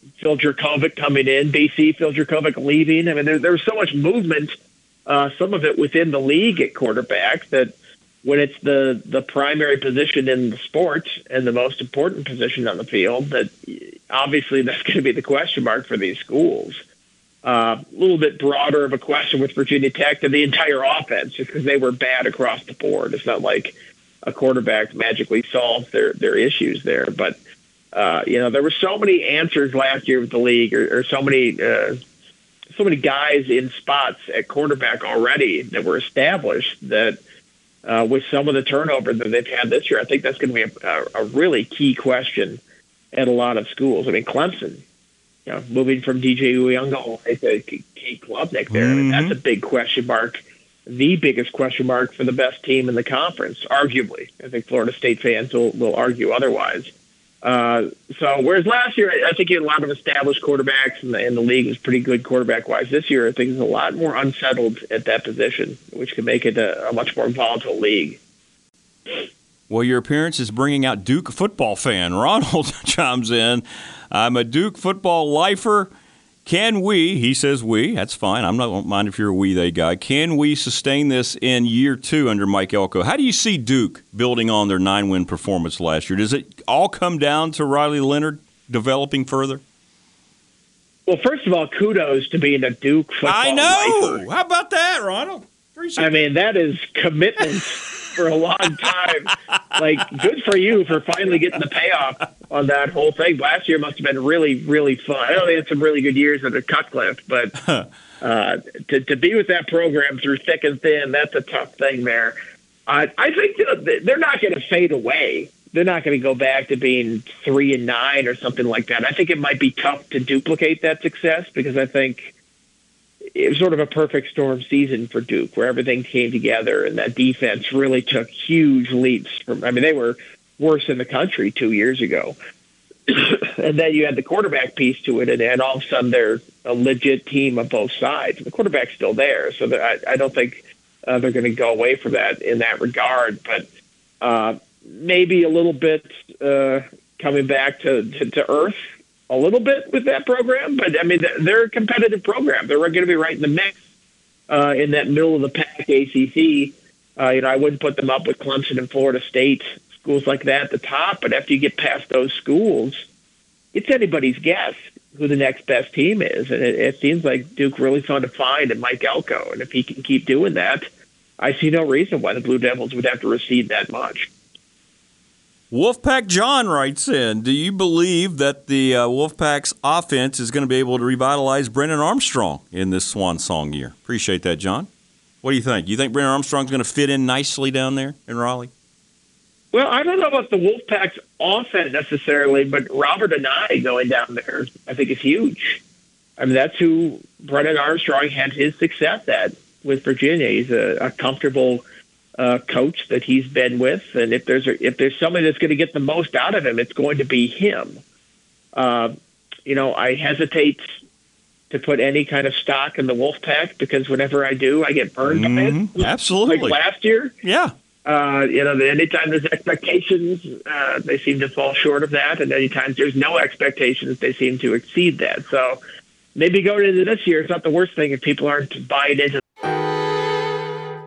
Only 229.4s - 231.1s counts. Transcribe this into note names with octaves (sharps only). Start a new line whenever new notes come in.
D#3 F#4 G#4 A4 B4 G5